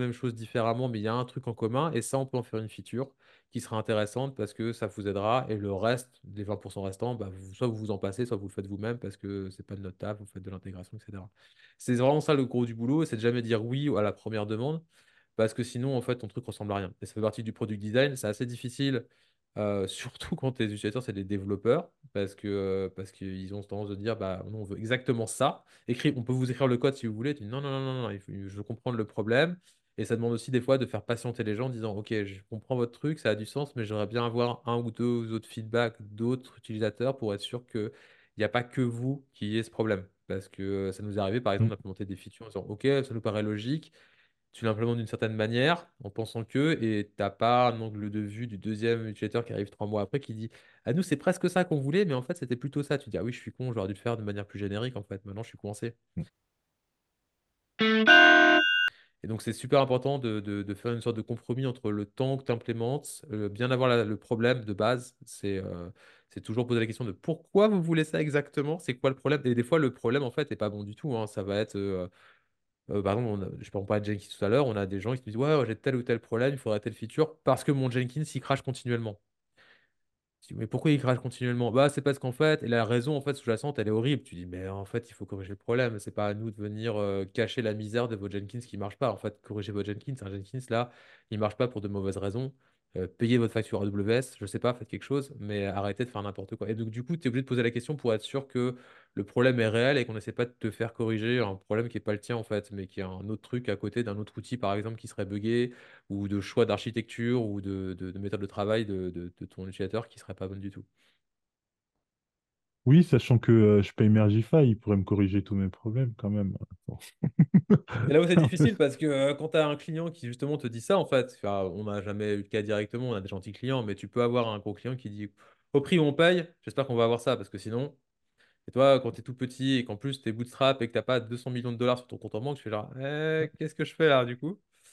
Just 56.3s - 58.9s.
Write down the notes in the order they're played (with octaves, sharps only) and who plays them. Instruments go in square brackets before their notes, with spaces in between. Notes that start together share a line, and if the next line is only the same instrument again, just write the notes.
[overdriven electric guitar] A3
[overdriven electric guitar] D#4 F4 [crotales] F#6 G6 F7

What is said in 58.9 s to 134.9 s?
Et donc c'est super important de, de- de faire une sorte de compromis entre le temps que tu implémentes, euh, bien avoir la- le problème de base, c'est euh, c'est toujours poser la question de pourquoi vous voulez ça exactement, c'est quoi le problème? Et des fois le problème en fait n'est pas bon du tout, hein. Ça va être euh, euh, par exemple, on je ne parlais de Jenkins tout à l'heure, on a des gens qui te disent Ouais, j'ai tel ou tel problème, il faudrait telle feature parce que mon Jenkins il crache continuellement. Mais pourquoi il crache continuellement? Bah, c'est parce qu'en fait, la raison en fait sous-jacente, elle est horrible. Tu dis, mais en fait, il faut corriger le problème. C'est pas à nous de venir euh, cacher la misère de votre Jenkins qui marche pas. En fait, corriger votre Jenkins. Un Jenkins là, il marche pas pour de mauvaises raisons. Euh, payez votre facture AWS, je sais pas, faites quelque chose, mais arrêtez de faire n'importe quoi. Et donc, du coup, tu es obligé de poser la question pour être sûr que le problème est réel et qu'on n'essaie pas de te faire corriger un problème qui n'est pas le tien en fait, mais qui est un autre truc à côté d'un autre outil par exemple qui serait buggé ou de choix d'architecture ou de, de, de méthode de travail de ton utilisateur qui serait pas bonne du tout. Oui, sachant que euh, je paye Mergify, il pourrait me corriger tous mes problèmes quand même. Bon. C'est là où c'est difficile parce que euh, quand tu as un client qui justement te dit ça, en fait, on n'a jamais eu le cas directement, on a des gentils clients, mais tu peux avoir un gros client qui dit au prix où on paye, j'espère qu'on va avoir ça parce que sinon, et toi, quand tu es tout petit et qu'en plus tu es bootstrap et que tu n'as pas 200 millions de dollars sur ton compte en banque, tu fais genre, Eh, qu'est-ce que je fais là du coup?